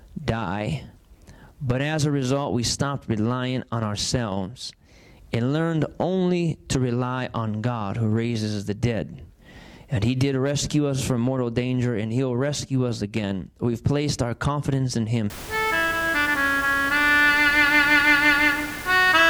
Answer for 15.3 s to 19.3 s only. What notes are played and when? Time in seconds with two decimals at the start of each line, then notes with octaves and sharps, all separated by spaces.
15.51 A4
15.72 E4
15.92 E4
16.14 D4
16.27 D4
16.35 C#4
16.62 C#4
16.90 D4
18.87 F#4
19.13 E4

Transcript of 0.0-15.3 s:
die. But as a result, we stopped relying on ourselves and learned only to rely on God who raises the dead. And He did rescue us from mortal danger, and He'll rescue us again. We've placed our confidence in Him.